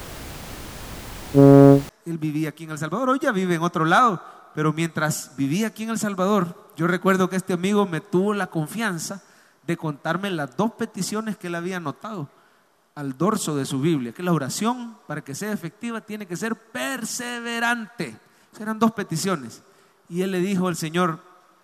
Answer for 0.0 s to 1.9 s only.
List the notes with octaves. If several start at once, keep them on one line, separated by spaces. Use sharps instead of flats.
C#3